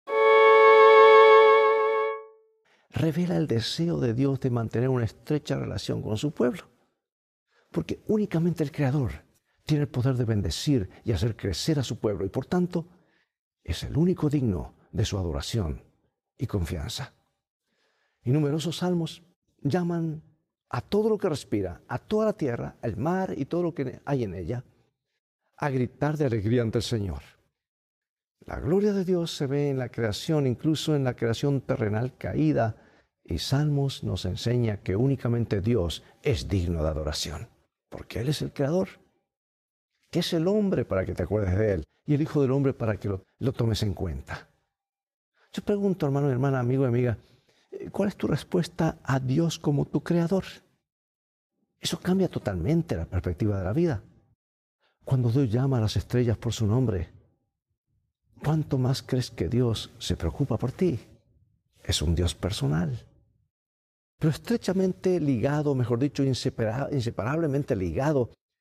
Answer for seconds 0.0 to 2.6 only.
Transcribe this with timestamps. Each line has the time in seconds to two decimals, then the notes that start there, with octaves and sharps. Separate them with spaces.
0.13 A4 C#5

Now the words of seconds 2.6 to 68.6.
revela el deseo de Dios de mantener una estrecha relación con su pueblo. Porque únicamente el Creador tiene el poder de bendecir y hacer crecer a su pueblo y por tanto es el único digno de su adoración y confianza. Y numerosos salmos llaman a todo lo que respira, a toda la tierra, el mar y todo lo que hay en ella, a gritar de alegría ante el Señor. La gloria de Dios se ve en la creación, incluso en la creación terrenal caída, y Salmos nos enseña que únicamente Dios es digno de adoración, porque Él es el creador. ¿Qué es el hombre para que te acuerdes de Él? Y el Hijo del Hombre para que lo, lo tomes en cuenta. Yo pregunto, hermano y hermana, amigo y amiga, ¿cuál es tu respuesta a Dios como tu creador? Eso cambia totalmente la perspectiva de la vida. Cuando Dios llama a las estrellas por su nombre, ¿cuánto más crees que Dios se preocupa por ti? Es un Dios personal. Pero estrechamente ligado, mejor dicho, inseparablemente ligado